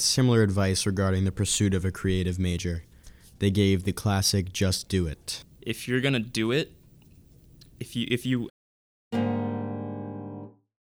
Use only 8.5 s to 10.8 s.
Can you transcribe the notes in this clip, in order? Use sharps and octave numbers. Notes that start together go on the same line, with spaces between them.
G#2 D3 G3 A#3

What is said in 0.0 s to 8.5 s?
similar advice regarding the pursuit of a creative major. They gave the classic just do it. if you're gonna do it, if you if you